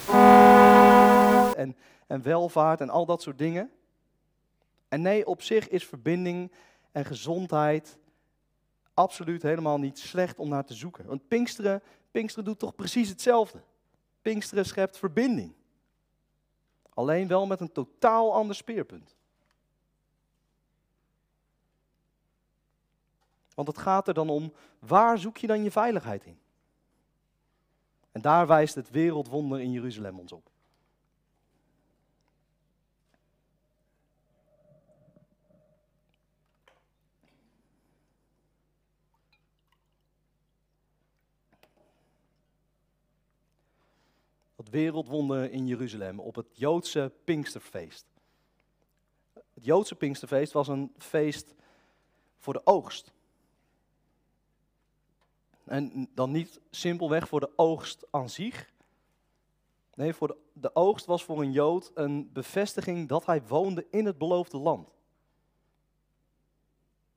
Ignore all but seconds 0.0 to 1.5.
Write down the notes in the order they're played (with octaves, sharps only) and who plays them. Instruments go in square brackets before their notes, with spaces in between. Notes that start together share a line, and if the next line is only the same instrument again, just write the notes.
[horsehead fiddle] G#3 B3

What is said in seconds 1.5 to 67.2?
en, en welvaart en al dat soort dingen. En nee, op zich is verbinding en gezondheid absoluut helemaal niet slecht om naar te zoeken. Want Pinksteren, Pinksteren doet toch precies hetzelfde. Pinksteren schept verbinding. Alleen wel met een totaal ander speerpunt. Want het gaat er dan om, waar zoek je dan je veiligheid in? En daar wijst het wereldwonder in Jeruzalem ons op. Het wereldwonder in Jeruzalem op het Joodse Pinksterfeest. Het Joodse Pinksterfeest was een feest voor de oogst. En dan niet simpelweg voor de oogst aan zich. Nee, voor de, de oogst was voor een Jood een bevestiging dat hij woonde in het beloofde land.